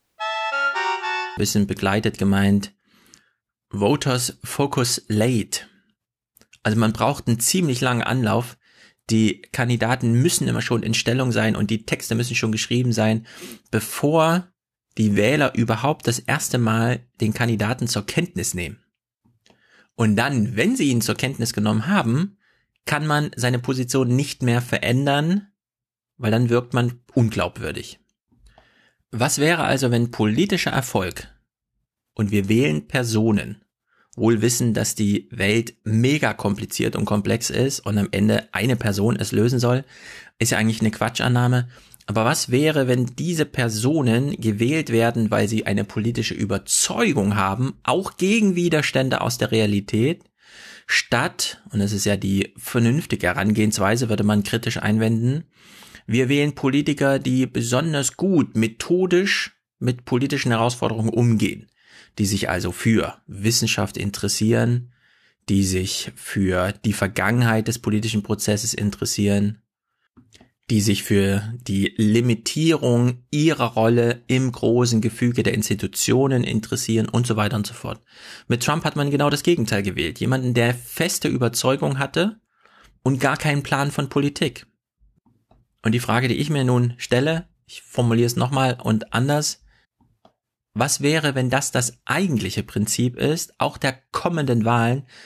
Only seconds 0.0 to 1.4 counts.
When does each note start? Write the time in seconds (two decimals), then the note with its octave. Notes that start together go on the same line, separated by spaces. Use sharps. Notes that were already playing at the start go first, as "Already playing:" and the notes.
0.20 E5 A5
0.52 C#4 F6
0.75 F#4 G4 A#5
1.03 F#4 A5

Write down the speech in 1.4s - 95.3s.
bisschen begleitet, gemeint, Voters focus late. Also man braucht einen ziemlich langen Anlauf. Die Kandidaten müssen immer schon in Stellung sein und die Texte müssen schon geschrieben sein, bevor die Wähler überhaupt das erste Mal den Kandidaten zur Kenntnis nehmen. Und dann, wenn sie ihn zur Kenntnis genommen haben, kann man seine Position nicht mehr verändern, weil dann wirkt man unglaubwürdig. Was wäre also, wenn politischer Erfolg und wir wählen Personen, wohl wissen, dass die Welt mega kompliziert und komplex ist und am Ende eine Person es lösen soll, ist ja eigentlich eine Quatschannahme. Aber was wäre, wenn diese Personen gewählt werden, weil sie eine politische Überzeugung haben, auch gegen Widerstände aus der Realität, statt, und das ist ja die vernünftige Herangehensweise, würde man kritisch einwenden, wir wählen Politiker, die besonders gut methodisch mit politischen Herausforderungen umgehen, die sich also für Wissenschaft interessieren, die sich für die Vergangenheit des politischen Prozesses interessieren, die sich für die Limitierung ihrer Rolle im großen Gefüge der Institutionen interessieren und so weiter und so fort. Mit Trump hat man genau das Gegenteil gewählt. Jemanden, der feste Überzeugung hatte und gar keinen Plan von Politik. Und die Frage, die ich mir nun stelle, ich formuliere es nochmal und anders, was wäre, wenn das das eigentliche Prinzip ist, auch der kommenden Wahlen,